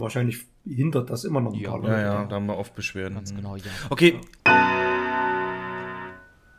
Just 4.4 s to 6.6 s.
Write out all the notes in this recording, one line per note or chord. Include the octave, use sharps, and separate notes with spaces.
F#2 B2 A5 F#6 D#7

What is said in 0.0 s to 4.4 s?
Wahrscheinlich hindert das immer noch ein Ja. paar Leute. Ja, ja, da haben wir oft Beschwerden. Ganz genau, ja. Okay,